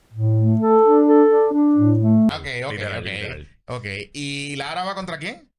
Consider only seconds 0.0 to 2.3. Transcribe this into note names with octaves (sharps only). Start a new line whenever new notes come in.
A2
A3
A4
D4
A4
D4
D4
A2
A3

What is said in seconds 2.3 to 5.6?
Ah, ok, ok, Literal, ok. literal. Ok. ¿Y Lara va contra quién?